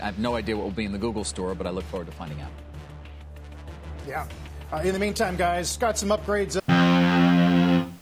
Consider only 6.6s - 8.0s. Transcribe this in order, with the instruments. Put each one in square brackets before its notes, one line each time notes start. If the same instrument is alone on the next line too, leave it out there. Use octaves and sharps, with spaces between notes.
[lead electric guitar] F2